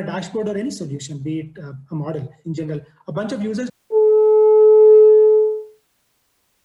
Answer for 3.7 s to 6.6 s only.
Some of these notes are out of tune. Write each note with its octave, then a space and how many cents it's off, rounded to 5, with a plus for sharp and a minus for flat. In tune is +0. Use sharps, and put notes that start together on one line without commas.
A4 -40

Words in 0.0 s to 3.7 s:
dashboard or any solution, be it uh, a model in general, a bunch of users